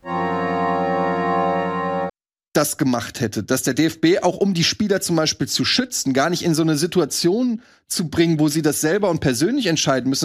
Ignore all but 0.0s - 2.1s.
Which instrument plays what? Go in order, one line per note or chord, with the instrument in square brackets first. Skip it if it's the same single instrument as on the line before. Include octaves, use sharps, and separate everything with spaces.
[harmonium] F#2 F3 C4 F4 C#5 A#5